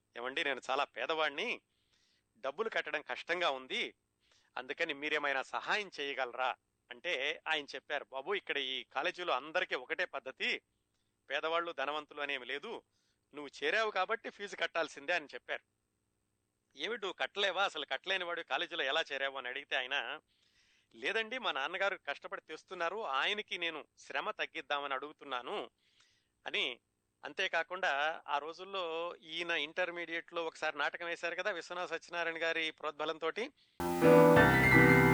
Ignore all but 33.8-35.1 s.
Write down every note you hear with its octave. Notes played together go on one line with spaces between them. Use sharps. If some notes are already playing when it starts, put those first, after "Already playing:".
Already playing: F2
E3 B3 D4
C2 A6
B6
C7
C3 E3 B3 B6
C7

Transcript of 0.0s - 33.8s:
ఏమండి? నేను చాలా పేదవాడిని. డబ్బులు కట్టడం కష్టంగా ఉంది. అందుకని మీరేమైనా సహాయం చేయగలరా? అంటే ఆయన చెప్పారు బాబు ఇక్కడ ఈ కాలేజీలో అందరికీ ఒకటే పద్ధతి పేదవాళ్ళు ధనవంతులు అనేమి లేదు నువ్వు చేరావు కాబట్టి ఫీజు కట్టాల్సిందే అని చెప్పారు. ఏమి నువ్వు కట్టలేవా? అసలు కట్టలేని వాడు కాలేజీలో ఎలా చేరావు? అని అడిగితే ఆయన లేదండి మా నాన్నగారు కష్టపడి తెస్తున్నారు ఆయనకి నేను శ్రమ తగ్గిద్దామని అడుగుతున్నాను అని. అంతేకాకుండా ఆ రోజుల్లో ఈయన ఇంటర్మీడియట్లో ఒకసారి నాటకం వేశారు కదా విశ్వనాథ సత్యనారాయణ గారి ప్రోద్బలంతో